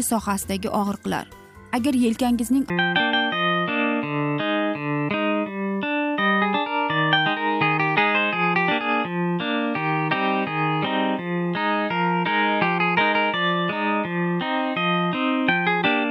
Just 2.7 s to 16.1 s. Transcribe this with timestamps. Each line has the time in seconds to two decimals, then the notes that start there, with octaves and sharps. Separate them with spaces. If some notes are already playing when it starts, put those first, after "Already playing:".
Already playing: F3
2.79 G5
2.96 A#3 D4 G5
3.13 G5
3.32 F3 D#5
3.68 A#3 D4
4.03 D3
4.39 G#3 D#4
4.75 D3
5.11 G#3 D#4
5.46 G3
5.83 D4
6.18 G3 D#5
6.42 G#4
6.54 D4
6.66 A#4
6.90 D#3 D5
7.13 G5
7.26 G#3 D#4
7.37 A#4
7.61 D#3 G#4
7.80 G4
7.97 G#3 D#4 G#4
8.15 C5
8.33 F3 G#4
8.56 G4
8.68 A#3 D4
8.81 G#4
9.05 F3
9.40 A#3 D4
9.75 D#3 G4
10.11 G3 C4 D#4 G4
10.47 D#3 G#4
10.82 G3 C4 D#4
11.19 F3
11.55 G#3 D#4
11.90 F3 A#4
12.26 G#3 D#4 A#4
12.61 F3 G4
12.80 G#4
12.97 G#3 D#4 A#4
13.15 A#4
13.34 F3 D5
13.69 G#3 D#4
14.05 F3
14.41 C4 D#4
14.76 F3 D#5
15.13 C4 D#4
15.48 F3 G5
15.67 G#4
15.84 A#3 D4 G4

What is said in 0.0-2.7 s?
sohasidagi og'riqlar. Agar yelkangizning